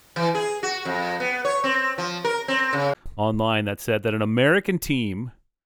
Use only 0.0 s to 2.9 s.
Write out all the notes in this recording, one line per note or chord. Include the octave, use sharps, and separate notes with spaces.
E3
G#4
F#4
F2
B3
C#5
C4
F3
A#4
C4
C#3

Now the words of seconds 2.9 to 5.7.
online that said that an American team